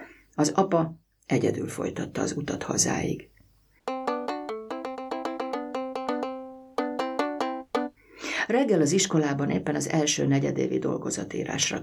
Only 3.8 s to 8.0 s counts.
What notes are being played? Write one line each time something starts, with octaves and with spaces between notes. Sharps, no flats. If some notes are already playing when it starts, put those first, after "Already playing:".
C4
B3 D4
D4 F#4
A3
C4 E4
C4
C4
C4 E4
C4 E4
C4 E4
B3 D4
C4
C4
B3 D4
C4
B3 D4
C4 E4
D4 F#4
C4 E4
B3 D4